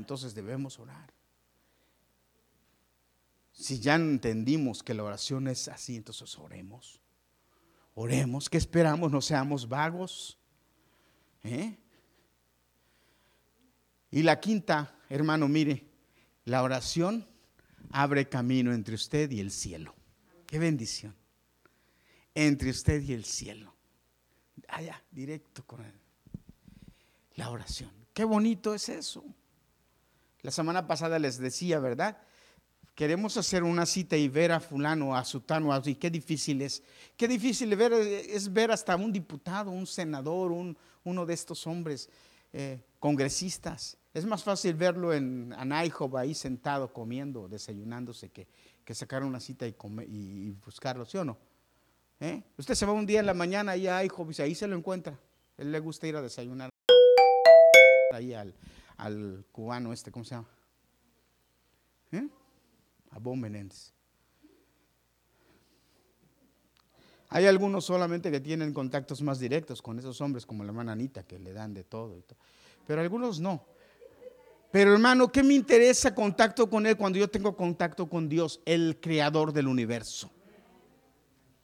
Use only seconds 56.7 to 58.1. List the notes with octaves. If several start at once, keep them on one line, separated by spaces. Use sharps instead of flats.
B4
G5
E5
C5 C#7